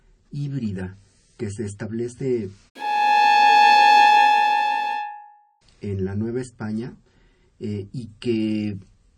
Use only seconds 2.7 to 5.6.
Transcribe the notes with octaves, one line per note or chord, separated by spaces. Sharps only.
G#5 A5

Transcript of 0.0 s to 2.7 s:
híbrida, que se establece